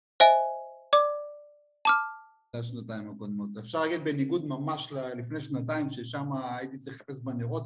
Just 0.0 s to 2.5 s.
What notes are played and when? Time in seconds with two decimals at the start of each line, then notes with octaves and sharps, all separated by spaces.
0.20 C5 D#5 E5 G#5
0.93 D5 D6
1.85 A5 D6 F6